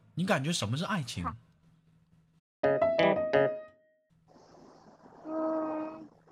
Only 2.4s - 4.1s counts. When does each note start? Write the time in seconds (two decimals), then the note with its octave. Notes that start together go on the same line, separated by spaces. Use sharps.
2.63 C#3 D#5
2.82 E5
2.98 E3 G3 D#5
3.16 D#5
3.33 C#3 D#5